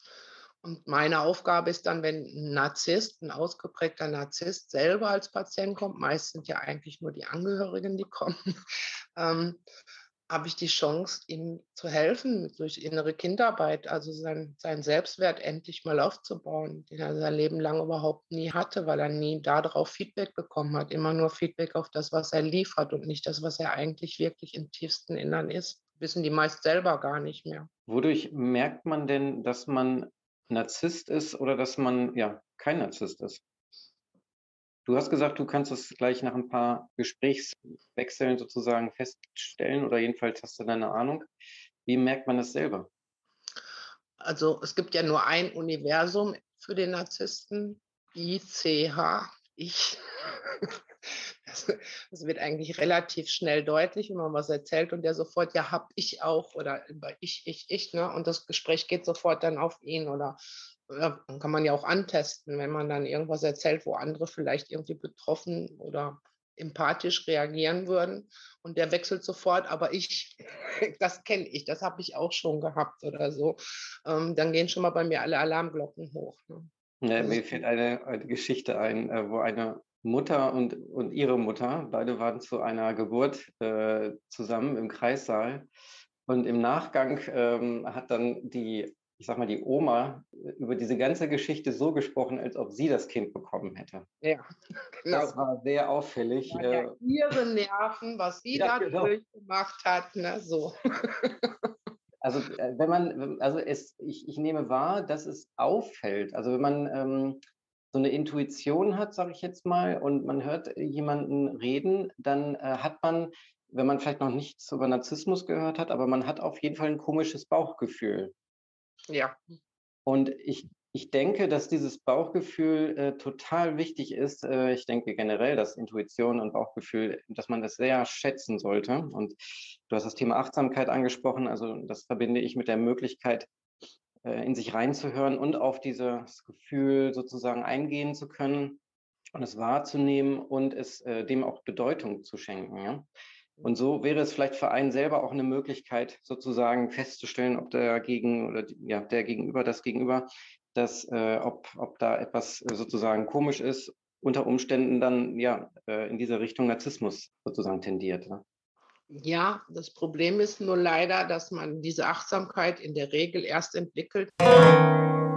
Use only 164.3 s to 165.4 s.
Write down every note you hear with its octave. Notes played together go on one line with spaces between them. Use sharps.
F3
B3
E3
C#4
D#3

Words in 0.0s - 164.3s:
Und meine Aufgabe ist dann, wenn ein Narzisst, ein ausgeprägter Narzisst selber als Patient kommt, meist sind ja eigentlich nur die Angehörigen, die kommen, ähm, habe ich die Chance, ihm zu helfen durch innere Kindarbeit, also sein, sein Selbstwert endlich mal aufzubauen, den er sein Leben lang überhaupt nie hatte, weil er nie darauf Feedback bekommen hat. Immer nur Feedback auf das, was er liefert und nicht das, was er eigentlich wirklich im tiefsten Innern ist. Wissen die meist selber gar nicht mehr. Wodurch merkt man denn, dass man Narzisst ist oder dass man ja kein Narzisst ist. Du hast gesagt, du kannst es gleich nach ein paar Gesprächswechseln sozusagen feststellen oder jedenfalls hast du deine Ahnung. Wie merkt man das selber? Also es gibt ja nur ein Universum für den Narzissten, ICH, ich. Das, das, wird eigentlich relativ schnell deutlich, wenn man was erzählt und der sofort, ja, hab ich auch oder ich, ich, ich, ne? Und das Gespräch geht sofort dann auf ihn oder kann man ja auch antesten, wenn man dann irgendwas erzählt, wo andere vielleicht irgendwie betroffen oder empathisch reagieren würden und der wechselt sofort, aber ich, das kenne ich, das habe ich auch schon gehabt oder so, ähm, dann gehen schon mal bei mir alle Alarmglocken hoch. Ne? Ja, mir fällt eine, eine Geschichte ein, äh, wo eine Mutter und, und ihre Mutter, beide waren zu einer Geburt äh, zusammen im Kreissaal. Und im Nachgang ähm, hat dann die, ich sag mal, die Oma über diese ganze Geschichte so gesprochen, als ob sie das Kind bekommen hätte. Ja, genau. Das war sehr auffällig. Ja, ja, ihre Nerven, was sie ja, da genau. durchgemacht hat, ne, so. Also äh, wenn man, also es, ich, ich nehme wahr, dass es auffällt. Also wenn man ähm, so eine Intuition hat, sage ich jetzt mal, und man hört jemanden reden, dann äh, hat man, wenn man vielleicht noch nichts über Narzissmus gehört hat, aber man hat auf jeden Fall ein komisches Bauchgefühl. Ja. Und ich ich denke, dass dieses Bauchgefühl äh, total wichtig ist. Äh, ich denke generell, dass Intuition und Bauchgefühl, dass man das sehr schätzen sollte. Und du hast das Thema Achtsamkeit angesprochen. Also das verbinde ich mit der Möglichkeit, äh, in sich reinzuhören und auf dieses Gefühl sozusagen eingehen zu können und es wahrzunehmen und es äh, dem auch Bedeutung zu schenken. Ja? Und so wäre es vielleicht für einen selber auch eine Möglichkeit, sozusagen festzustellen, ob der Gegen oder ja, der Gegenüber, das Gegenüber dass äh, ob, ob da etwas äh, sozusagen komisch ist, unter Umständen dann ja äh, in diese Richtung Narzissmus sozusagen tendiert. Ne? Ja, das Problem ist nur leider, dass man diese Achtsamkeit in der Regel erst entwickelt,